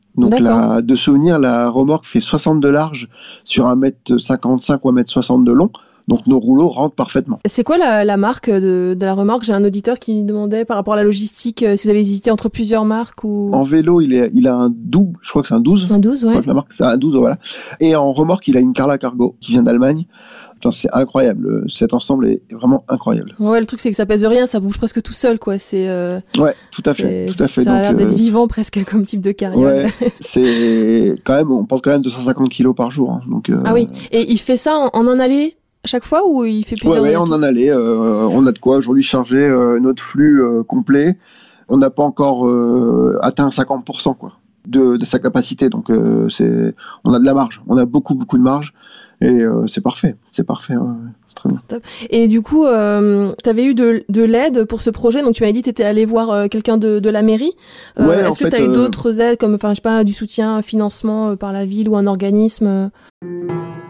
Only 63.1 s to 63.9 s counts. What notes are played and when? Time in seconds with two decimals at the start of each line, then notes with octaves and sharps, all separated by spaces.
63.22 F3
63.42 F3
63.49 E3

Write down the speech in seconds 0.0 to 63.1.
Donc la, de souvenir, la remorque fait 60 de large sur 1m55 ou 1m60 de long. Donc nos rouleaux rentrent parfaitement. C'est quoi la, la marque de, de la remorque? J'ai un auditeur qui me demandait par rapport à la logistique, euh, si vous avez hésité entre plusieurs marques ou... En vélo, il, est, il a un double, je crois que c'est un 12. Un 12, Je ouais. la marque c'est un 12, voilà. Et en remorque, il a une Carla Cargo qui vient d'Allemagne. C'est incroyable. Cet ensemble est vraiment incroyable. Ouais, le truc c'est que ça pèse rien, ça bouge presque tout seul, quoi. C'est, euh, Ouais, tout à fait. Tout à fait. Ça a l'air d'être euh, vivant presque comme type de carriole. ouais, c'est quand même, on porte quand même 250 kilos par jour. hein. donc, euh, Ah oui. Et il fait ça en, en un aller à chaque fois ou il fait plusieurs ouais, on en allait. euh, on a de quoi aujourd'hui charger euh, notre flux euh, complet. On n'a pas encore euh, atteint 50% quoi, de, de sa capacité. Donc c'est, on a de la marge. On a beaucoup beaucoup de marge et c'est parfait. C'est parfait. ouais, très bien. Et du coup, tu avais eu de, de l'aide pour ce projet. Donc, tu m'avais dit que tu étais allé voir quelqu'un de, de la mairie. Ouais, Est-ce que tu as eu d'autres aides, comme, enfin, je sais pas, du soutien, un financement par la ville ou un organisme